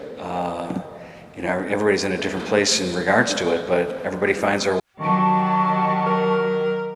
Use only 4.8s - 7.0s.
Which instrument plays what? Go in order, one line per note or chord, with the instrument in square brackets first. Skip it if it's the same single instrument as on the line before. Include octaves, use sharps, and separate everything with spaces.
[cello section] D#3 F#3 G4 [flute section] A5 C#6
[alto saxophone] A#4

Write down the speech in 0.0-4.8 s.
Uh, you know, everybody's in a different place in regards to it, but everybody finds their